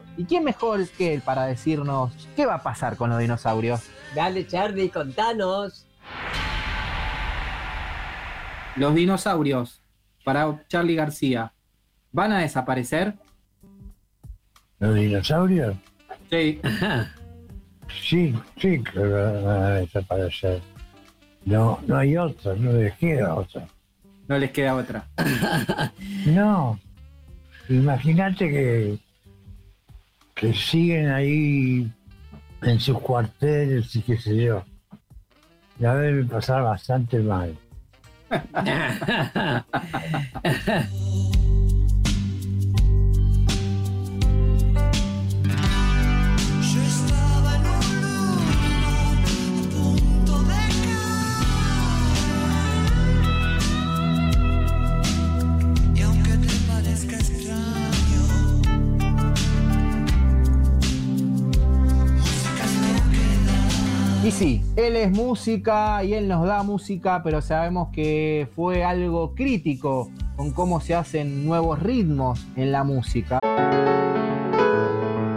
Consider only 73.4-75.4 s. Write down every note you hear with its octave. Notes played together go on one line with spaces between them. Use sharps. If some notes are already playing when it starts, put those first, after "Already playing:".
A3 A4 C#5
C#3 F#4
C#3 G#4
F#3 F#4 A4
F#3
A3
C#3
F#3
A4
A3 G#4 B4
A2
A2
A3
A2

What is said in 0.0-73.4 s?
¿Y quién mejor que él para decirnos qué va a pasar con los dinosaurios? Dale, Charlie, contanos. Los dinosaurios, para Charlie García, ¿van a desaparecer? ¿Los dinosaurios? Sí. Sí, sí que van a desaparecer. No, no hay otra, no les queda otra. No les queda otra. No. Imagínate que, que siguen ahí en sus cuarteles y qué sé yo. La deben pasar bastante mal. Y sí, él es música y él nos da música, pero sabemos que fue algo crítico con cómo se hacen nuevos ritmos en la música.